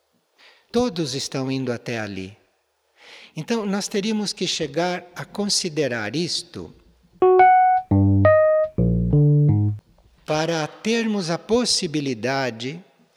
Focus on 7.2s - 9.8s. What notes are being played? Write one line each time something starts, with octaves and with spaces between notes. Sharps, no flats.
F#4
F#5
G2
D#5
A#1
D3
G#2